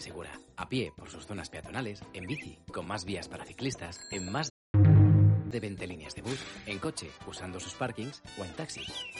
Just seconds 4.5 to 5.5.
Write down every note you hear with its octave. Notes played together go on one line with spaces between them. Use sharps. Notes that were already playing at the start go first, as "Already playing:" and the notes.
G#2
D#3
G#2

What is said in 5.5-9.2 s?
de 20 líneas de bus, en coche, usando sus parkings o en taxi.